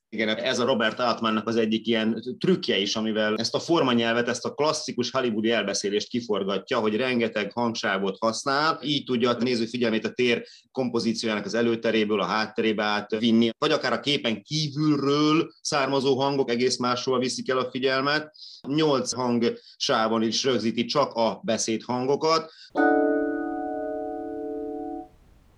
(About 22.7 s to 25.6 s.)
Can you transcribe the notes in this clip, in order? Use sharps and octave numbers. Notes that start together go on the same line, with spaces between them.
C#4 D4 E4 A4 D#5 F#5